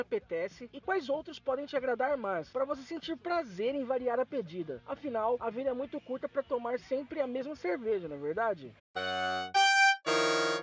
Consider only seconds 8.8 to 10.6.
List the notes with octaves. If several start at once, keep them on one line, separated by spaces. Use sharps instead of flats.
F#2 F#5
G5
D#3 F3 E4 A#4 C#5